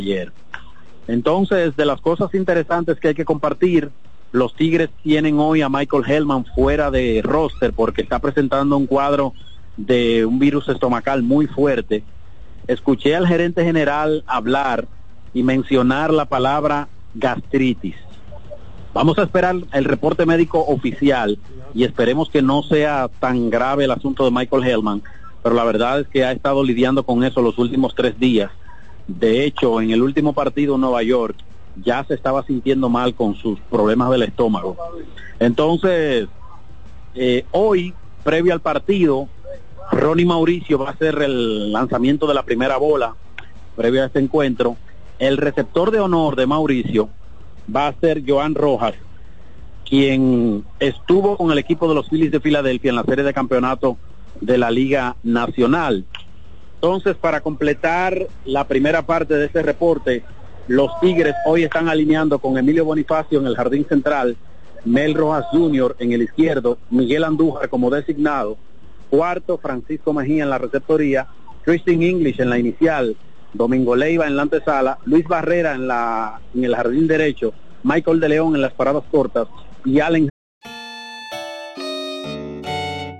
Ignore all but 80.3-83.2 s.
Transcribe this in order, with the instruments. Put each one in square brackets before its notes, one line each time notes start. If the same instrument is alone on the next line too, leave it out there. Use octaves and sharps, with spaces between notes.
[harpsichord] A#3 [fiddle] A5
[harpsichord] E4 F#5 [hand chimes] D5
[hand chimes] C#4 F#4 [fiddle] D#5
[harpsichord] D2
[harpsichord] F#2 D3 [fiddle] F#5